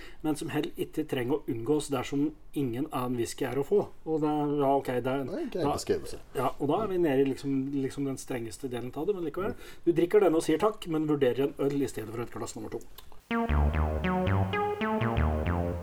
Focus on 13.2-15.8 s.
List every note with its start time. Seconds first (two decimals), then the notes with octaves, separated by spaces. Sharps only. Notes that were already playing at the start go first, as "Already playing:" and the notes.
13.31 A#3
13.49 D2
13.74 D#2
14.04 F#3
14.27 G2
14.53 G#4
14.81 A3
15.01 A#2
15.17 D#2
15.46 F2